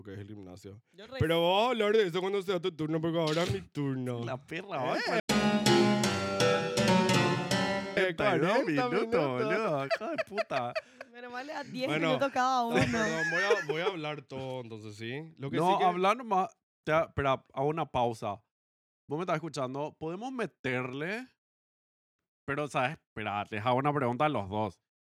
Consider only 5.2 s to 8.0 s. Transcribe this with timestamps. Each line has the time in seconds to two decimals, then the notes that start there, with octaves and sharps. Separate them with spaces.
5.29 D2 G#3
5.66 C3 F3 G#3
6.03 G2 G3
6.40 E3
6.77 D2 G3
6.88 F#3
7.09 F#3
7.14 D3 F3
7.51 F#2 G3